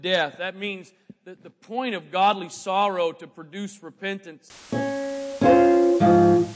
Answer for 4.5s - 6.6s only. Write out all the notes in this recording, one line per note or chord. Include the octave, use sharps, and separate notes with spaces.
C#4
C#4 F4 C5
G#2 F3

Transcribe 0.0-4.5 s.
death. That means that the point of godly sorrow to produce repentance